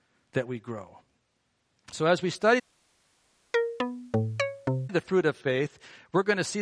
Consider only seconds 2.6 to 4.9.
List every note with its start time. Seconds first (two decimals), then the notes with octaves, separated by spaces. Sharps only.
3.54 A#4
3.80 B3
4.14 A2
4.40 C#5
4.67 C3